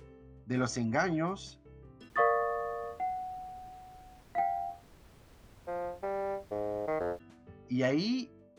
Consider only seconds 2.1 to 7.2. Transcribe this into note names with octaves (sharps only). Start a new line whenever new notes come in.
A#4 D5 F5 C#6 D#6 A6
F#5
F5 G5
F3
G3
G#2
D#3
F2